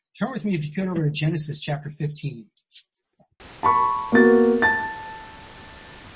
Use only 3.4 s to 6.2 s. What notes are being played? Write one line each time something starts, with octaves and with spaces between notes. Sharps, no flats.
A5 B5 C#6
A#3 B3 F#4 A6
A5 A6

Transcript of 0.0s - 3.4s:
Turn with me if you could over to Genesis chapter 15.